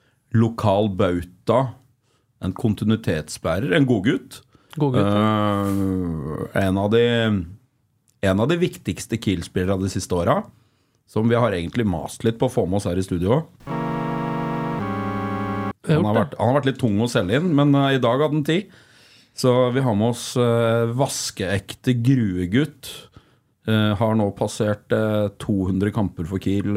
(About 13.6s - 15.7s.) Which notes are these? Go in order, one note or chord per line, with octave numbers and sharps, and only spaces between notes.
C#3 E3 A#3
G#2 G3 C#4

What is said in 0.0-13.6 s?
lokal bauta. En kontinuitetsbærer. En godgutt. God gutt. Uh, en, av de, en av de viktigste Kiel-spillerne de siste åra. Som vi har egentlig mast litt på å få med oss her i studio.